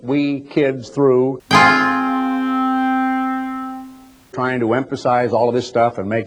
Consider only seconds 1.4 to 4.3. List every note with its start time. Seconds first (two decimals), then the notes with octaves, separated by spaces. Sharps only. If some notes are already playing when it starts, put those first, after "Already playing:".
1.51 C4 F4 G#4 G5